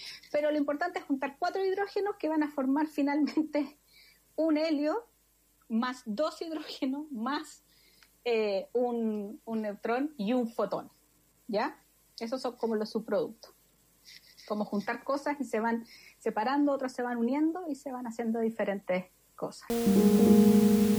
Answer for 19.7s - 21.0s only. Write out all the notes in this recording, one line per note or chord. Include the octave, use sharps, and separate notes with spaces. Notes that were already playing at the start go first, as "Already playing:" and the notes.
Already playing: A#3
G3
G#3
A#3
G#3